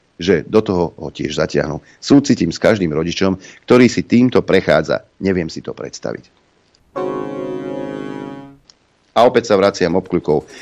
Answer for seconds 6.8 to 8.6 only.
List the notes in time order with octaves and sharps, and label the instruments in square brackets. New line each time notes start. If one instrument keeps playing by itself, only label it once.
[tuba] G#1 [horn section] C#3 [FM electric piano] F#4 C5 C#5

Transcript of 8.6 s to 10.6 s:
A opäť sa vraciam obkľukov